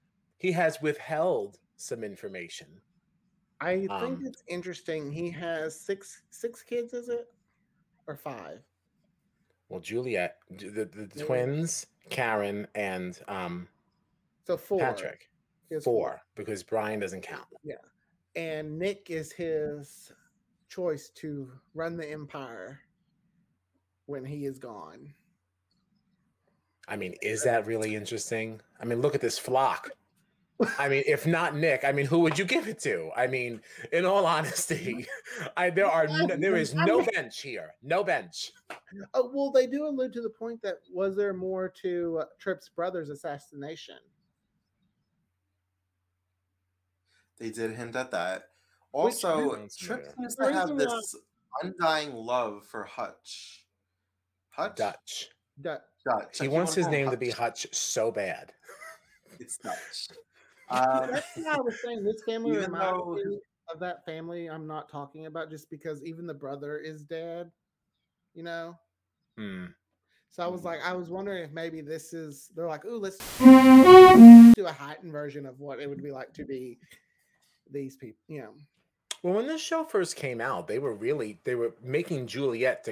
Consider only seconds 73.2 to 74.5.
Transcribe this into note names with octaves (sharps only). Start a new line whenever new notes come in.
C4
F#4
A#3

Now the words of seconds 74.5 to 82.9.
do a heightened version of what it would be like to be these people. You know. Well, when this show first came out, they were really they were making Juliet to